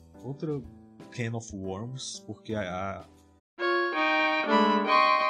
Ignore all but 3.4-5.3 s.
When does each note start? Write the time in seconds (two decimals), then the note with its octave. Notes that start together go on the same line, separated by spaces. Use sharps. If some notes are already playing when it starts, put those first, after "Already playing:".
3.59 F4 C#5
3.94 D#4 G5 C#6
4.47 G#3 A3 D4 B5
4.87 D#5 G5 C6 C#6